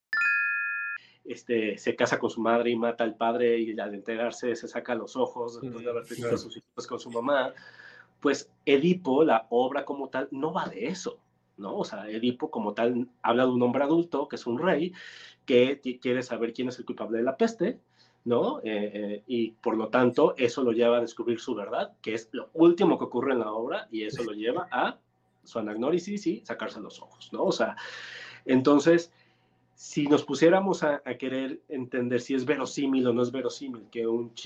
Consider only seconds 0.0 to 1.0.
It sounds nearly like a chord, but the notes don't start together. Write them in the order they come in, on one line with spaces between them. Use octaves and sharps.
A6 F6 D#7 G#6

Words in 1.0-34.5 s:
este, se casa con su madre y mata al padre y al enterarse se saca los ojos después de haber tenido a sus hijos con su mamá, pues Edipo, la obra como tal, no va de eso, ¿no? O sea, Edipo como tal habla de un hombre adulto, que es un rey, que quiere saber quién es el culpable de la peste, ¿no? Eh, eh, y por lo tanto, eso lo lleva a descubrir su verdad, que es lo último que ocurre en la obra, y eso lo lleva a su anagnórisis y sacarse los ojos, ¿no? O sea, entonces, si nos pusiéramos a, querer entender si es verosímil o no es verosímil que un,